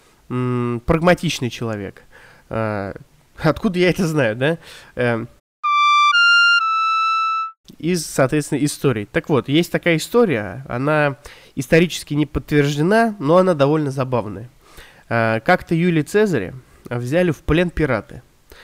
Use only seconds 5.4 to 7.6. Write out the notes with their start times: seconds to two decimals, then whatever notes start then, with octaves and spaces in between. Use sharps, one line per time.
5.65 D6
6.13 F6
6.61 E6